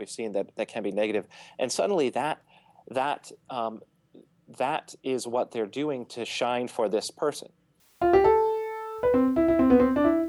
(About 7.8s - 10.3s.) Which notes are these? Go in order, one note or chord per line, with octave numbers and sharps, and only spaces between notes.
F4
G4
A4
B4
C4
E4
E4
C4
B3
C4
D4
E4